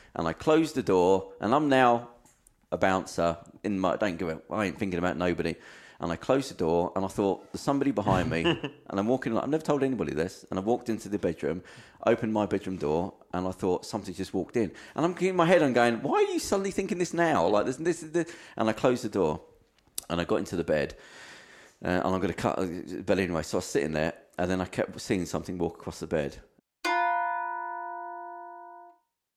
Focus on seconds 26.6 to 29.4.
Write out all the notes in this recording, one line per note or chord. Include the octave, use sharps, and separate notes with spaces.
F4 A#5 B5 F#6